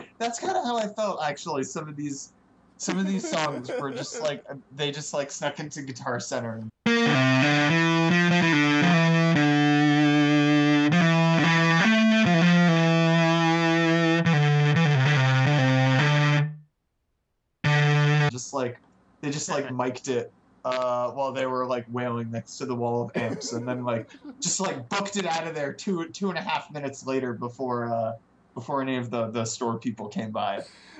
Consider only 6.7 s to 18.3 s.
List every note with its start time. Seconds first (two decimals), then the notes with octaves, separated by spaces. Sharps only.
6.87 A#3
7.06 D3
7.15 C3
7.42 D3
7.70 E3
8.11 F3
8.31 F3
8.42 E3
8.53 D3
8.82 F3
8.94 E3
9.35 D3
10.92 F3
11.01 E3
11.39 D3
11.43 E3
11.80 G3
11.84 A3
12.26 F3
12.34 E3
12.41 F3
12.68 E3
14.26 E3
14.33 D3
14.76 E3
14.85 D3
14.95 C3
15.05 D3
15.16 C3
15.46 D3
15.58 C3
15.99 D3
17.65 D3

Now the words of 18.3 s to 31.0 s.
just like they just like mic'd it uh, while they were like wailing next to the wall of amps, and then like just like booked it out of there two two and a half minutes later before uh, before any of the the store people came by.